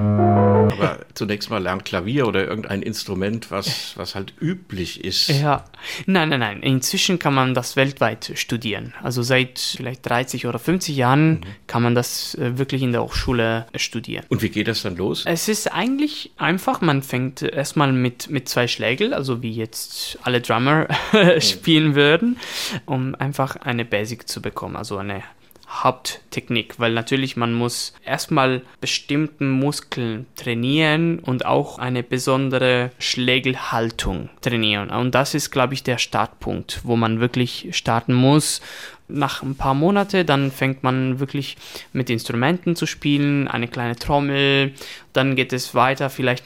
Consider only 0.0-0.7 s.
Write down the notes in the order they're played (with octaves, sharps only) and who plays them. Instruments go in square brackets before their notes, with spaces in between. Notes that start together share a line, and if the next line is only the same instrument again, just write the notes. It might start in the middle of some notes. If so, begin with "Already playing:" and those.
Already playing: [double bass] G#2
[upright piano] F4
B4
A4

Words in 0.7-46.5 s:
aber zunächst mal lernt Klavier oder irgendein Instrument, was, was halt üblich ist. Ja, nein, nein, nein. Inzwischen kann man das weltweit studieren. Also seit vielleicht 30 oder 50 Jahren kann man das äh, wirklich in der Hochschule studieren. Und wie geht das dann los? Es ist eigentlich einfach, man fängt erstmal mit, mit zwei Schlägeln, also wie jetzt alle Drummer spielen würden, um einfach eine Basic zu bekommen, also eine Haupttechnik, weil natürlich man muss erstmal bestimmten Muskeln trainieren und auch eine besondere Schlägelhaltung trainieren. Und das ist, glaube ich, der Startpunkt, wo man wirklich starten muss. Nach ein paar Monate, dann fängt man wirklich mit Instrumenten zu spielen, eine kleine Trommel, dann geht es weiter vielleicht